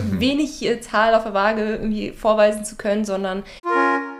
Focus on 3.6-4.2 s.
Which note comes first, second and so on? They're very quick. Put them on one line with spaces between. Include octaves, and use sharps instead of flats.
F4 A#4 C#4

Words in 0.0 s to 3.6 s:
wenig äh, Zahl auf der Waage irgendwie vorweisen zu können, sondern